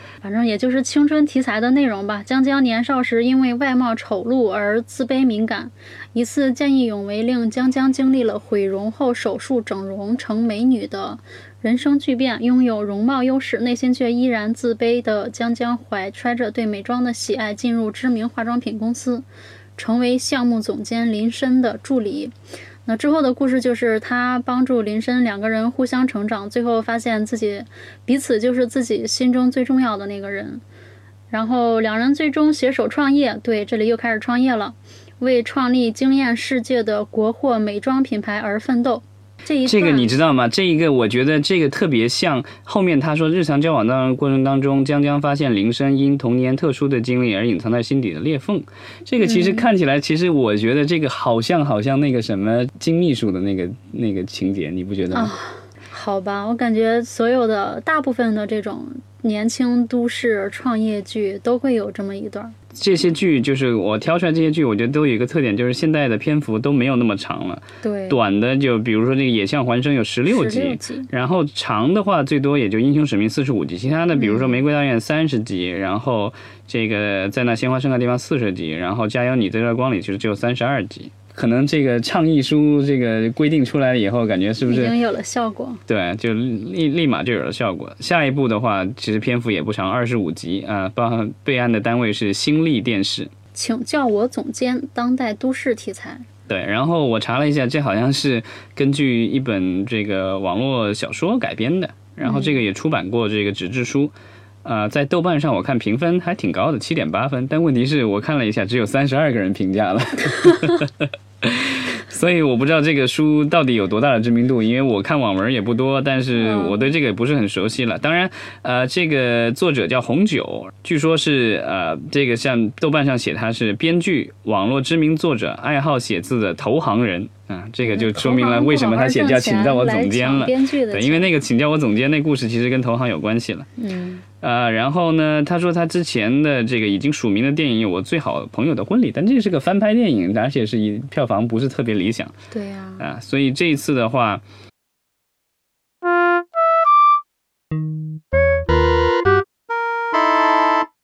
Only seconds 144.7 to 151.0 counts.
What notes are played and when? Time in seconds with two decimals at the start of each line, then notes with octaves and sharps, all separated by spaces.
146.04 F4
146.56 E5
146.85 D6
147.71 D#3
148.33 E2 C#5
148.69 D#2 F4 A#4 B4
149.25 G2 F#4 G4
149.70 A#4
150.13 D#4 E4 A4 A5 B5 C6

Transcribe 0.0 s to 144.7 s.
反正也就是青春题材的内容吧。江江年少时因为外貌丑陋而自卑敏感，一次见义勇为令江江经历了毁容后手术整容成美女的人生巨变。拥有容貌优势，内心却依然自卑的江江怀揣着对美妆的喜爱，进入知名化妆品公司，成为项目总监林深的助理。那之后的故事就是他帮助林深两个人互相成长，最后发现自己彼此就是自己心中最重要的那个人。然后两人最终携手创业，对，这里又开始创业了，为创立惊艳世界的国货美妆品牌而奋斗。这一这个你知道吗？这一个我觉得这个特别像后面他说日常交往当过程当中，江江发现铃声因童年特殊的经历而隐藏在心底的裂缝。这个其实看起来，其实我觉得这个好像好像那个什么金秘书的那个那个情节，你不觉得吗？啊好吧，我感觉所有的大部分的这种年轻都市创业剧都会有这么一段。这些剧就是我挑出来这些剧，我觉得都有一个特点，就是现在的篇幅都没有那么长了，对，短的就比如说这个《野象环生》有十六集，然后长的话最多也就《英雄使命》四十五集，其他的比如说《玫瑰大院》三十集，然后这个在那鲜花盛开的地方四十集，然后《加油你在这光里》其实只有三十二集。可能这个倡议书这个规定出来了以后，感觉是不是已经有了效果。对，就立立马就有了效果。下一步的话，其实篇幅也不长，二十五集啊，包含备案的单位是新力电视。请叫我总监，当代都市题材。对，然后我查了一下，这好像是根据一本这个网络小说改编的，然后这个也出版过这个纸质书，呃，在豆瓣上我看评分还挺高的，七点八分，但问题是我看了一下，只有三十二个人评价了。所以我不知道这个书到底有多大的知名度，因为我看网文也不多，但是我对这个也不是很熟悉了。当然，呃，这个作者叫红酒，据说是呃，这个像豆瓣上写他是编剧、网络知名作者、爱好写字的投行人啊，这个就说明了为什么他写叫请叫我总监了。编剧的对，因为那个请叫我总监那故事其实跟投行有关系了。嗯呃，然后呢，他说他之前的这个已经署名的电影有《我最好朋友的婚礼》，但这是个翻拍电影，而且是以票房不是特别理想。对呀、啊，所以这一次的话。